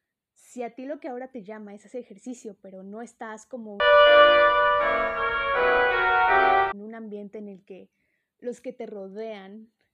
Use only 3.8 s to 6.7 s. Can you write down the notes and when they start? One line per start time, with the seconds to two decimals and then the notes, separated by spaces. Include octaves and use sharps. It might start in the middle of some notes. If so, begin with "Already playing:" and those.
Already playing: B4 D5
4.05 A#2 A#3 D4
4.79 E3 A#3 C#4 E4 A#4 C#5
5.16 A#4 C#5
5.53 B2 F#3 C#4 E4 G4 B4
5.91 F#4 A#4
6.28 C#3 F#3 C#4 E4 G4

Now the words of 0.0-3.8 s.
si a ti lo que ahora te llama es hacer ejercicio, pero no estás como